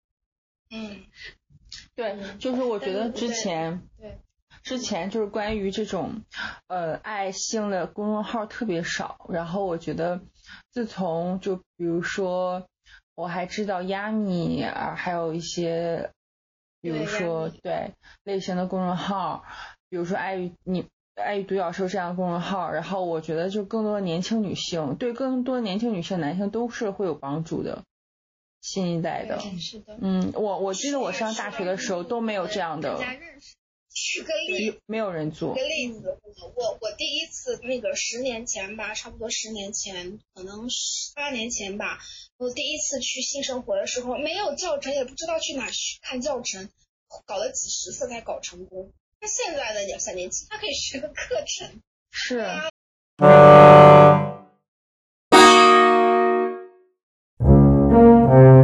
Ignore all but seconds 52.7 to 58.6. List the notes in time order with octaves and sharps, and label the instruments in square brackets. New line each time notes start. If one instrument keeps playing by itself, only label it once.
[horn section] G2 D3 F#3
[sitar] A#3 D#4 F#4
[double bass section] C#2
A#3
C3